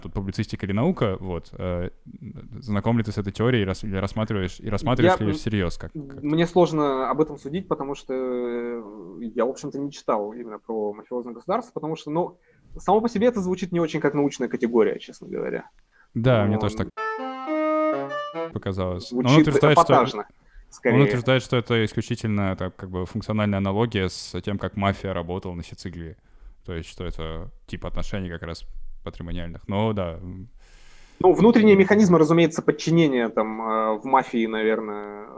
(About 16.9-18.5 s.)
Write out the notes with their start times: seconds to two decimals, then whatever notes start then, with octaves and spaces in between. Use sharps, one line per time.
16.97 A4
17.18 C4
17.46 D#4
17.91 C#3
18.08 D5
18.34 E3